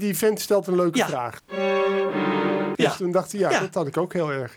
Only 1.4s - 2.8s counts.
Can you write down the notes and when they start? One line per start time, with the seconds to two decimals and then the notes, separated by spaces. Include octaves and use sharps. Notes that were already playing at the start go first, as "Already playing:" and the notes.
1.52 G3 C#5
2.10 D3 D#3 F#3 G3 D#4 F4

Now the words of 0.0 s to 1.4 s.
die vent stelt een leuke Ja. vraag.